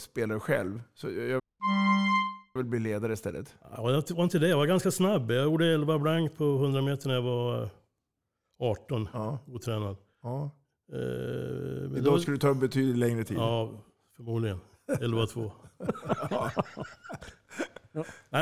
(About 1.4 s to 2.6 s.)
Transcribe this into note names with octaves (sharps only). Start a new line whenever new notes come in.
G3 C6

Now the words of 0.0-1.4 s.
spelare själv, så jag